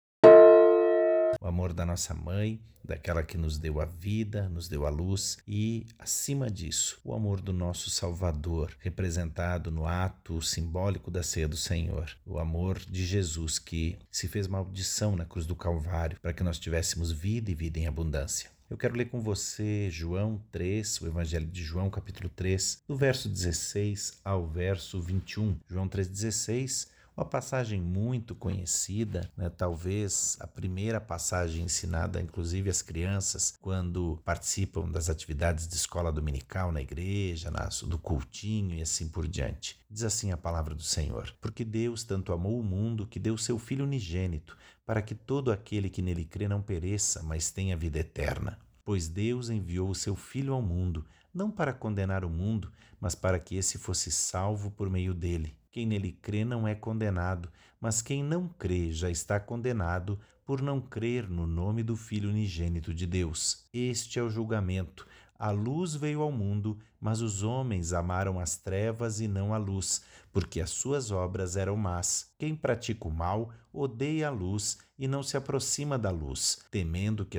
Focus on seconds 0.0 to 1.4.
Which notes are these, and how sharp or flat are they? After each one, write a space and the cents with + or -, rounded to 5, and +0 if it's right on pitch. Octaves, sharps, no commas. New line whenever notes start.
F4 +0 A4 +20 D#5 +40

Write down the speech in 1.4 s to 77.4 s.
O amor da nossa mãe, daquela que nos deu a vida, nos deu a luz e, acima disso, o amor do nosso Salvador amor representado no ato simbólico da ceia do Senhor, o amor de Jesus que se fez maldição na cruz do Calvário para que nós tivéssemos vida e vida em abundância. Eu quero ler com você João 3, o Evangelho de João, capítulo 3, do verso 16 ao verso 21. João 3,16 uma passagem muito conhecida, né? talvez a primeira passagem ensinada, inclusive às crianças, quando participam das atividades de escola dominical na igreja, do cultinho e assim por diante. Diz assim a palavra do Senhor: Porque Deus tanto amou o mundo que deu seu Filho unigênito, para que todo aquele que nele crê não pereça, mas tenha vida eterna. Pois Deus enviou o seu Filho ao mundo, não para condenar o mundo, mas para que esse fosse salvo por meio dele. Quem nele crê não é condenado, mas quem não crê já está condenado por não crer no nome do Filho unigênito de Deus. Este é o julgamento. A luz veio ao mundo, mas os homens amaram as trevas e não a luz, porque as suas obras eram más. Quem pratica o mal odeia a luz e não se aproxima da luz, temendo que